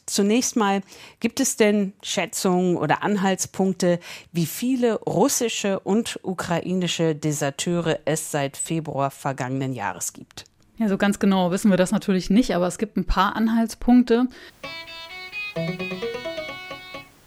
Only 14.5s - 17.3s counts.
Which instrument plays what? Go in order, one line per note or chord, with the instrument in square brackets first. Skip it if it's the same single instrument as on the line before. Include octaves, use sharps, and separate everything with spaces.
[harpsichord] C#4 [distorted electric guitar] E4
[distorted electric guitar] E4
F#4
G#4
[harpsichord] E3 [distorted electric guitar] F#4
[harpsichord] F#3
[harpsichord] F#3 [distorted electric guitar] G#4
[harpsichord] F#3 [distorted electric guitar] E4
[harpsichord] A#3 [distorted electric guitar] F#4
[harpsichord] B3
E4
D#4
C#4
C#4
C#4